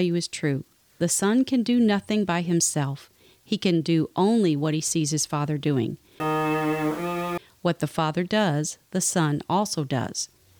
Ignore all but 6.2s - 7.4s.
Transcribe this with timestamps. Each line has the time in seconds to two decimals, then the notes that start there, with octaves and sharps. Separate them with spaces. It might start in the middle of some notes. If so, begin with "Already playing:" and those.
Already playing: D#3
6.93 F3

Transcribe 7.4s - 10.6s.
What the Father does, the Son also does.